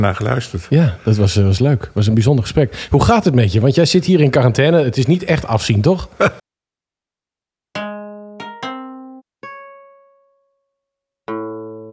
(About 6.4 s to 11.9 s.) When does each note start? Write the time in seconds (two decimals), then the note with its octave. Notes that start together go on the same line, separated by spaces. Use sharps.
7.75 G#3
8.40 A#4
8.63 C4
9.43 C#5
11.28 A2